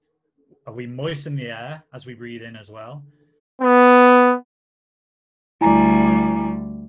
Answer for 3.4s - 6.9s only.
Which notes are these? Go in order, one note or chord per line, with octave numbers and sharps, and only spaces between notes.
B3
D2 G3 E4 G#5 A#5